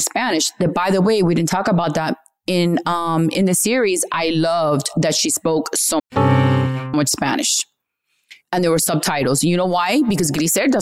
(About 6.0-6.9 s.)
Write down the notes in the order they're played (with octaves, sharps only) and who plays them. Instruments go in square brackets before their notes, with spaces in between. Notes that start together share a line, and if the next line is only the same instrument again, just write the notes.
[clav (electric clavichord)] G2 C#4 A4 [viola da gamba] C3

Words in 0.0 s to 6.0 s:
is Spanish. That by the way, we didn't talk about that in, um, in the series. I loved that she spoke so